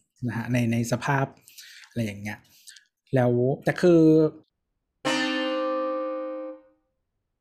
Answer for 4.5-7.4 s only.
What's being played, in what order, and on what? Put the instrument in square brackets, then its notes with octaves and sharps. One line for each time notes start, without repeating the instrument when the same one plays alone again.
[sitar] C4 D4 D#4